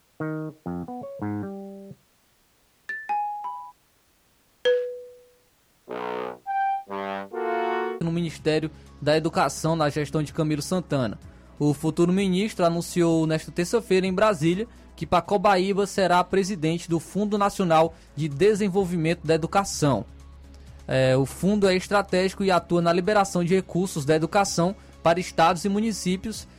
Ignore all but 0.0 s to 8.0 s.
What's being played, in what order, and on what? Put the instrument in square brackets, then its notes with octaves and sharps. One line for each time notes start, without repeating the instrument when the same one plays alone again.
[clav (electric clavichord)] D#3
F2
B3
C#5
G#2
G3
[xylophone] A6
G#5
B5
[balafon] B4
[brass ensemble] B1
G5
G2
A#3 F4 F#4 A4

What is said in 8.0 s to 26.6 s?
no Ministério da Educação na gestão de Camilo Santana. O futuro ministro anunciou nesta terça-feira em Brasília que Pacobaíba será presidente do Fundo Nacional de Desenvolvimento da Educação. É, o fundo é estratégico e atua na liberação de recursos da educação para estados e municípios